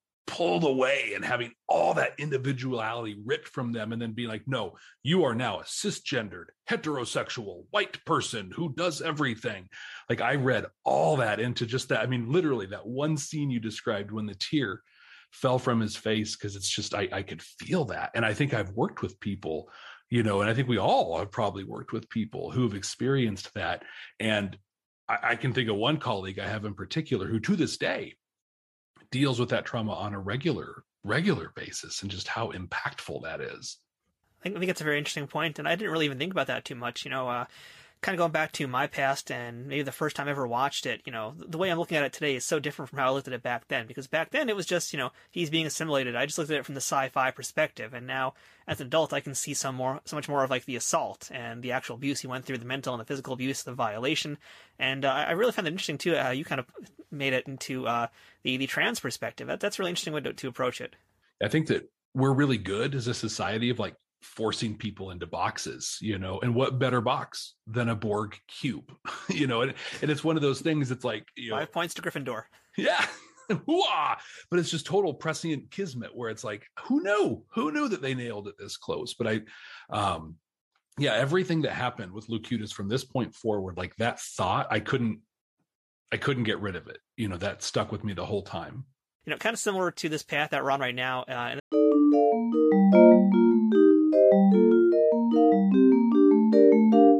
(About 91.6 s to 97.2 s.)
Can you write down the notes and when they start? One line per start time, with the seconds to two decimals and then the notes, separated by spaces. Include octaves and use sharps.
91.72 D#4 A4 D5
91.92 D4
92.12 A4 D5 F5
92.32 A#3
92.52 D#4 A#4
92.72 G3
92.92 A#3 F4 C5 D#5
93.12 G3
93.32 A#3 F4
93.51 A3
93.72 D#4 G4
93.91 D#4
94.12 G4 C5 D#5
94.32 G3
94.52 A#3 F4 A4
94.72 F4
94.92 A#4 D#5
95.12 A#3
95.31 D#4 A#4 F5
95.52 G3
95.72 C4 G4
95.92 A#3
96.12 D4 G4
96.31 A3
96.52 D4 G4 A#4 D5
96.72 A3
96.92 D4 G4 A#4 F5